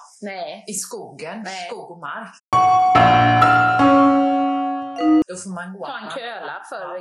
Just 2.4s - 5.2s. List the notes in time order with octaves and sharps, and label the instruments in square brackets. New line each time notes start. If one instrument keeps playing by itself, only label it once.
[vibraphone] F#5 [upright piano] C#6
[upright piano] A#1 F5 E6
E6 F6
C#4
[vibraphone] D#4 B4 F5